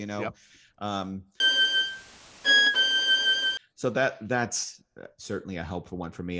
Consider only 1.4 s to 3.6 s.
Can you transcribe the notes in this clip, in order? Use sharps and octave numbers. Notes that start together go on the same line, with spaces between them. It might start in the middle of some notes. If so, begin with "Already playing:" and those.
Already playing: G6
G#6
G6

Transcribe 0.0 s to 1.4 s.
You know. Yep. Um,